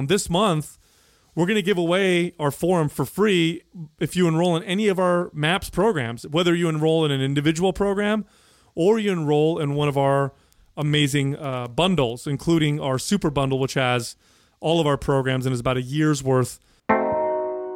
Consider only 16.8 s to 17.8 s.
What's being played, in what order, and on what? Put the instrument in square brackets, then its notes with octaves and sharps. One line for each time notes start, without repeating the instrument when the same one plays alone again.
[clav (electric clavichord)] A3 C4 [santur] D#4 F#4 C5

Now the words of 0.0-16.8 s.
And this month, we're going to give away our forum for free if you enroll in any of our MAPS programs, whether you enroll in an individual program or you enroll in one of our amazing uh, bundles, including our super bundle, which has all of our programs and is about a year's worth